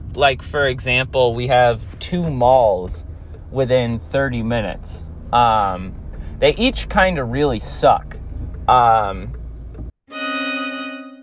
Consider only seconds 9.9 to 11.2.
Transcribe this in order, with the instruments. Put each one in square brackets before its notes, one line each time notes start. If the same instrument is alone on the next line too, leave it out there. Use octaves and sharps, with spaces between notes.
[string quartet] C4 C#4 D#5 D#6 F#6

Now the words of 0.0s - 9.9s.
Like, for example, we have two malls within 30 minutes. Um, they each kind of really suck. Um,